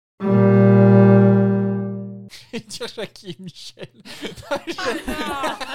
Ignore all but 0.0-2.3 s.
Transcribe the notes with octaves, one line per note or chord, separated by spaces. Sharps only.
A#2 G3